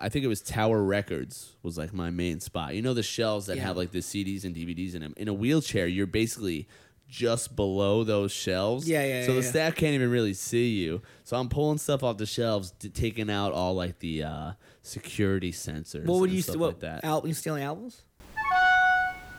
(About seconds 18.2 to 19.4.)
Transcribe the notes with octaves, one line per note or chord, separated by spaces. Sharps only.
A5
C#6
F#5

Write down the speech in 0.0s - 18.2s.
I think it was Tower Records was like my main spot. You know the shelves that Yeah. have like the CDs and DVDs in them. In a wheelchair, you're basically just below those shelves. Yeah, yeah, So yeah, the staff can't even really see you. So I'm pulling stuff off the shelves, t- taking out all like the uh, security sensors. What would you st- what, like that? Al- you stealing albums?